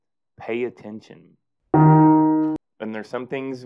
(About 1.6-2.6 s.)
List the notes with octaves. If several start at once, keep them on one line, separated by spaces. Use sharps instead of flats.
D#3